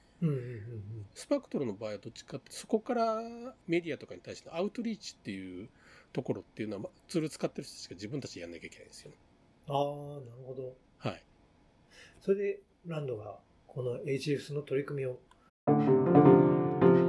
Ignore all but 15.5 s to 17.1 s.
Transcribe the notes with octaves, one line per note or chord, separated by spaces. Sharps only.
A2 D3
C3
F3
D3
C3 F3
C3 F3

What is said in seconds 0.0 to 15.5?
うんうんうんうん、スパクトルの場合はどっちかって、そこからメディアとかに対してアウトリーチっていうところっていうのは、ツール使ってる人しか自分たちでやんなきゃいけないんですよね。ああ、なるほど。はい。それで、ランドがこの HFS の取り組みを